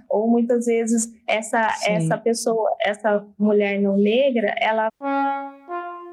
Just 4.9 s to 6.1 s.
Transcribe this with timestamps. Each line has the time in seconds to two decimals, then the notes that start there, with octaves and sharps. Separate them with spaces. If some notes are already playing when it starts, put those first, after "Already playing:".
5.02 C#4
5.69 F4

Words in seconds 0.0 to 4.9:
Ou muitas vezes essa Sim. essa pessoa, essa mulher não negra, ela